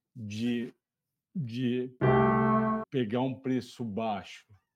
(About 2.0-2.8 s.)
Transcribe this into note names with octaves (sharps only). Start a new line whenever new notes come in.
C2 A3 G4